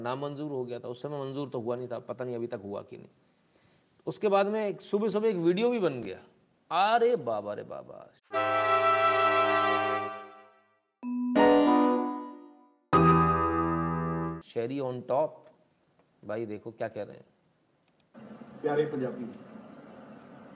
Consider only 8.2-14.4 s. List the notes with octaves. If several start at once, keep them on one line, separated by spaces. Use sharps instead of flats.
G#2 G4 E5
B3
G#3 D4 B4 F#5 A#5
B3 F4
E2 G4 D#6